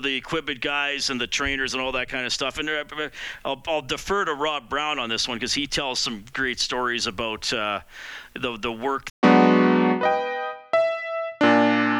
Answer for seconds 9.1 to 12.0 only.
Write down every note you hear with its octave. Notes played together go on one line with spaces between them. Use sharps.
F#3 G#3 B3 D4 F#4
B4 D#5 G5
E5
A#2 D4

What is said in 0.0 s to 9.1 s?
the equipment guys and the trainers and all that kind of stuff. And uh, I'll, I'll defer to Rob Brown on this one because he tells some great stories about uh, the the work